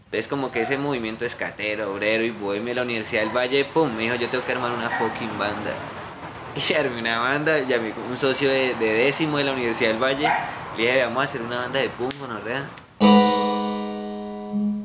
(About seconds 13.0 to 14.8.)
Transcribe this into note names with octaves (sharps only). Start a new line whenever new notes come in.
G#2 B4 F#5 A#5 D6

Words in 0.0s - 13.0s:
Es como que ese movimiento escatero, obrero y bohemio de la Universidad del Valle, pum, me dijo, yo tengo que armar una fucking banda. Y armé una banda, llamé un socio de, de décimo de la Universidad del Valle, le dije, vamos a hacer una banda de pum, gonorrea.